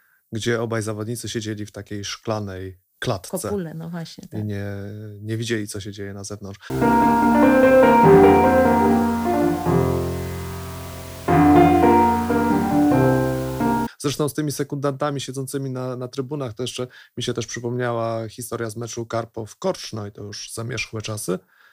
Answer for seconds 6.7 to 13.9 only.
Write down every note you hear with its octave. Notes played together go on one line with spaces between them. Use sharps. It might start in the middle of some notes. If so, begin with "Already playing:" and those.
Already playing: C2 C3
A#3 A#4
A#3
A#3
D4
C4
C4 C5
A#3 A#4
F2 D3 G3 G4
A#3 A#4
C4 C5
A#3 A#4
G4
A#3 A#4
F4
D4
F3 F4
F2 C3
F2 D3 F3 F4
F3 F4
A#3 A#4
A#3 A#4
G3 G4
D3 D4
C2 C3 C4
A#3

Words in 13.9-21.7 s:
Zresztą z tymi sekundantami siedzącymi na, na trybunach to jeszcze mi się też przypomniała historia z meczu Karpow-Korcz, i to już zamierzchłe czasy,